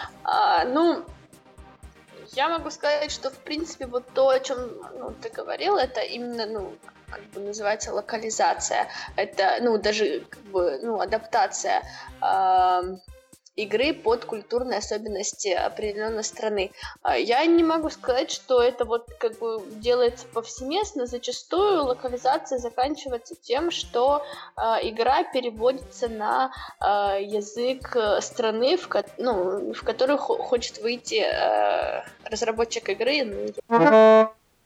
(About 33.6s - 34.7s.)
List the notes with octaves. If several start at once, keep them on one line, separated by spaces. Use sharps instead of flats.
A#3
E3
D4
A3